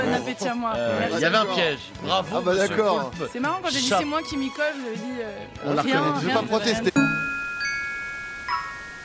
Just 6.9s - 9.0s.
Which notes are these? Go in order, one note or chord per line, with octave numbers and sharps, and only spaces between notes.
D#3 A3 C#4 F6 G#6 D#7
G#6 C#7
B5 C#6 E6 A#6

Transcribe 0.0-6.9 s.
Bon appétit à moi. Euh. Il y avait un piège. Bravo. Ah bah monsieur d'accord. Poulpe. C'est marrant quand j'ai dit Cha- c'est moi qui m'y colle, vous avez dit. euh, On la rien, reconnaît. Je vais rien, pas protester.